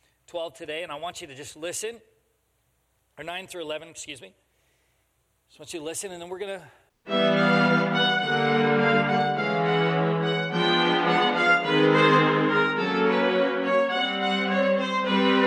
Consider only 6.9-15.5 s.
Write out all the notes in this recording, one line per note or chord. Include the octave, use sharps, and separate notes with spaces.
E3 G3 B3 E5
F5
F#5
D3 G3 A#3 F#5
F5
F#5
E3 G#3 C#4 F5
F#5
F#5
F3 G#3 B3 D4 G5
F#5
F5
D#3 G#3 C4 B4
C5
A#4
F#3 A#3 C#4 A4
B4
C#5
G3 C4 F#5
F#5
C#5
C5
G3 C4 B4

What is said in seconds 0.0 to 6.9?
12 today, and I want you to just listen, or 9 through 11, excuse me. Just want you to listen, and then we're going to